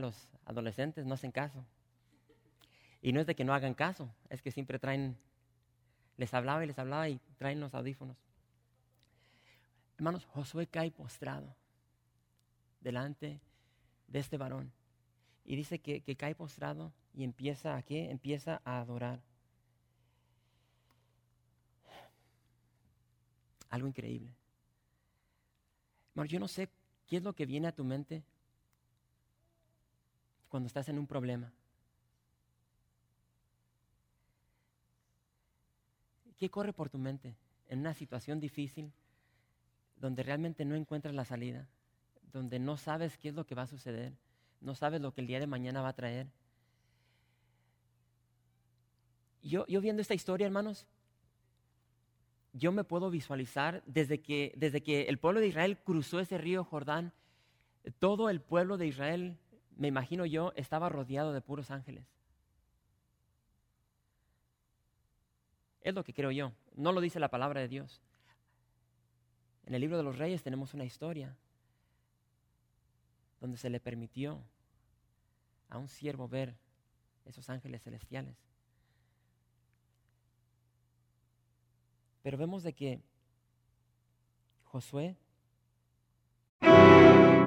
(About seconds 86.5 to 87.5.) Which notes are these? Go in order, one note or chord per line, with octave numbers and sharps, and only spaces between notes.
G2 C3 E3 C#4 E4 F#4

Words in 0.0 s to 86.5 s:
los adolescentes, no hacen caso. Y no es de que no hagan caso, es que siempre traen, les hablaba y les hablaba y traen los audífonos. Hermanos, Josué cae postrado delante de este varón. Y dice que, cae postrado y empieza a qué? Empieza a adorar. Algo increíble. Hermanos, yo no sé qué es lo que viene a tu mente cuando estás en un problema. ¿Qué corre por tu mente en una situación difícil? donde realmente no encuentras la salida, donde no sabes qué es lo que va a suceder, no sabes lo que el día de mañana va a traer. Yo, yo viendo esta historia, hermanos, yo me puedo visualizar desde que, desde que el pueblo de Israel cruzó ese río Jordán, todo el pueblo de Israel, me imagino yo, estaba rodeado de puros ángeles. Es lo que creo yo, no lo dice la palabra de Dios. En el libro de los reyes tenemos una historia donde se le permitió a un siervo ver esos ángeles celestiales. Pero vemos de que Josué